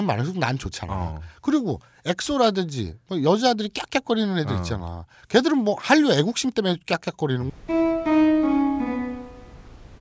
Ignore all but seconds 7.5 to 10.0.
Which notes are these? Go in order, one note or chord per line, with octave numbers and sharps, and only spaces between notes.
E4
D#4
C#4
B3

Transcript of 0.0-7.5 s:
많을수록 난 좋잖아. 어. 그리고 엑소라든지 뭐 여자들이 꺅꺅거리는 애들 어. 있잖아. 걔들은 뭐 한류 애국심 때문에 꺅꺅거리는